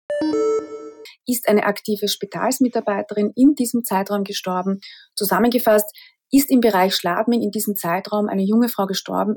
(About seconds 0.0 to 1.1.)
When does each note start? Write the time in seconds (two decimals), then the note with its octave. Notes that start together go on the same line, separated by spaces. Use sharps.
0.10 D5
0.21 D#4
0.33 A4